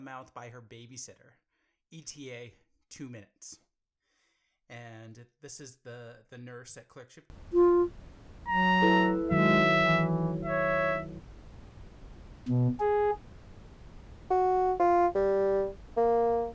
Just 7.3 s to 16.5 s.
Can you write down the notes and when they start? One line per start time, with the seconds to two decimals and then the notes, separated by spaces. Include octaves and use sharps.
7.53 F4
8.48 F#3 A#5
8.82 E4 A4 B4
9.31 D#3 F#3 G#3 E5
9.81 E3
10.45 C#5 E5
12.49 B2
12.80 G#4
14.31 F#4
14.80 F4
15.15 G3
15.97 A#3